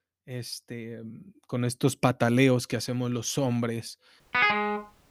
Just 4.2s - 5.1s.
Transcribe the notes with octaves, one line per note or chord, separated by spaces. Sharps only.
B3
G#4
G#3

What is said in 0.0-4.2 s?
Este, mm, con estos pataleos que hacemos los hombres